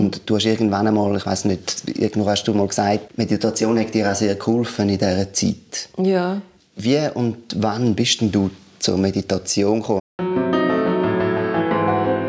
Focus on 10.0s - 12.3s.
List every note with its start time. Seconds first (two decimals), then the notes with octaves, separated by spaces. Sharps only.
10.19 F#3
10.36 C3
10.53 D#4
10.69 A3
10.86 F#3
11.03 A2
11.20 A2
11.36 A3
11.54 E3
11.71 G#2
11.88 F#4
12.04 C4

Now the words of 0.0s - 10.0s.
Und du hast irgendwann einmal, ich weiß nicht, irgendwo hast du mal gesagt, Meditation hat dir auch sehr geholfen in dieser Zeit. Ja. Wie und wann bist denn du zur Meditation gekommen?